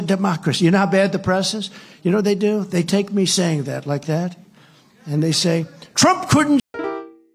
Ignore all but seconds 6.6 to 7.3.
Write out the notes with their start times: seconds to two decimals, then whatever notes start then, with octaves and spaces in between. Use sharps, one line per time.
6.74 A#4
6.79 E4
6.84 G4